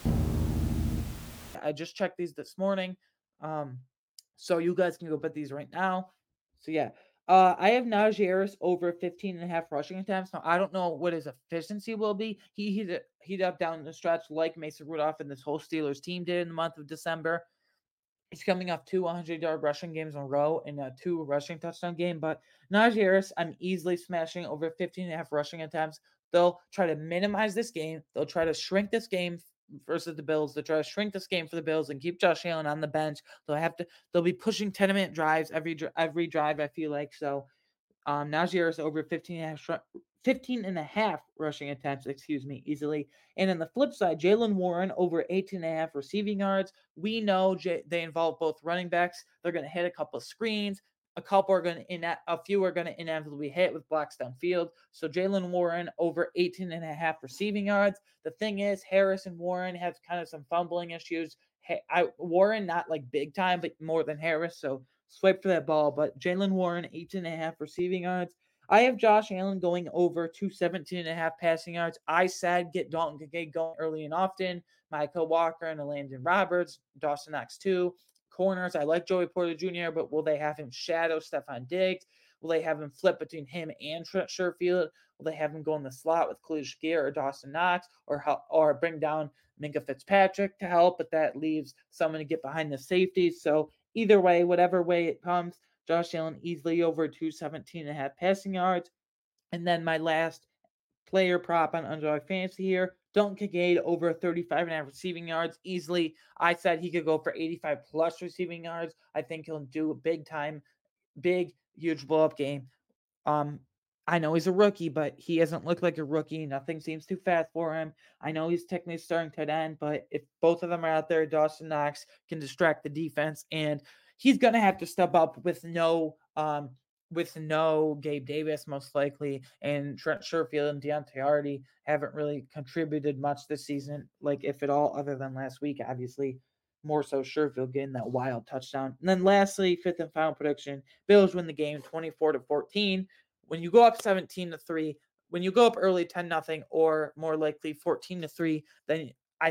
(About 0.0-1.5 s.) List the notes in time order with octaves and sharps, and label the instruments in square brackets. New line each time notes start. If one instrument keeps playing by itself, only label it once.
[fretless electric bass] E1 A1 D#2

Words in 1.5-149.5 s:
I just checked these this morning. Um, so you guys can go put these right now. So yeah, uh, I have Najee Harris over 15 and a half rushing attempts. Now, I don't know what his efficiency will be. He heated, heated up down the stretch like Mason Rudolph and this whole Steelers team did in the month of December. He's coming off two 100 yard rushing games in a row and a two rushing touchdown game. But Najee Harris, I'm easily smashing over 15 and a half rushing attempts. They'll try to minimize this game. They'll try to shrink this game versus the Bills. They'll try to shrink this game for the Bills and keep Josh Allen on the bench. They'll have to. They'll be pushing ten minute drives every every drive. I feel like so. Um, Najee is over 15 and, a half, 15 and a half rushing attempts, excuse me, easily. And on the flip side, Jaylen Warren over 18 and a half receiving yards. We know J- they involve both running backs. They're going to hit a couple of screens. a couple are going to in a few are going to inevitably hit with blocks downfield. So Jaylen Warren over 18 and a half receiving yards. The thing is, Harris and Warren have kind of some fumbling issues. I, Warren not like big time, but more than Harris. So swipe for that ball. But Jaylen Warren 18 and a half receiving yards. I have Josh Allen going over 217 and a half passing yards. I said get Dalton Kincaid going early and often. Mykal Walker and Elandon Roberts, Dawson Knox too. Corners, I like Joey Porter Jr., but will they have him shadow Stefon Diggs? Will they have him flip between him and Trent Sherfield? Will they have him go in the slot with Khalil Shakir or Dawson Knox or help, or bring down Minkah Fitzpatrick to help? But that leaves someone to get behind the safeties. So either way, whatever way it comes, Josh Allen easily over 217 and a half passing yards. And then my last player prop on Underdog Fantasy here, Dalton Kincaid over 35 and a half receiving yards easily. I said he could go for 85 plus receiving yards. I think he'll do a big time, big, huge blow up game. Um, I know he's a rookie, but he hasn't looked like a rookie. Nothing seems too fast for him. I know he's technically starting tight end, but if both of them are out there, Dawson Knox can distract the defense, and he's going to have to step up with no um, with no Gabe Davis most likely, and Trent Sherfield and Deonte Harty haven't really contributed much this season, like if at all, other than last week, obviously. More so, Sherfield getting that wild touchdown. And then lastly, fifth and final prediction: Bills win the game, twenty-four to fourteen. When you go up seventeen to three, when you go up early, ten nothing, or more likely fourteen to three, then I